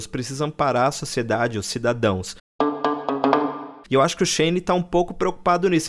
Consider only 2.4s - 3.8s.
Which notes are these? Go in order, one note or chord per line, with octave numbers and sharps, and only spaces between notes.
D3
D3
C#3
C#3
D3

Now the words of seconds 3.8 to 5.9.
E eu acho que o Shane está um pouco preocupado nisso.